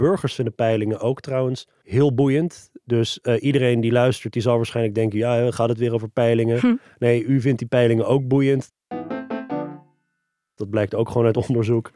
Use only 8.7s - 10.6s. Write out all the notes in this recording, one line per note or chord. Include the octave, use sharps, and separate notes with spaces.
G#2 E3 B3
A3 C4
A3 C4
D3 F3 B3 D4